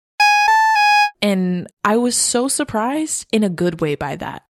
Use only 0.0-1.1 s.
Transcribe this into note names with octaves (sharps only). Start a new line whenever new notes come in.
G#5
A5
G#5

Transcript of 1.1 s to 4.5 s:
And I was so surprised in a good way by that.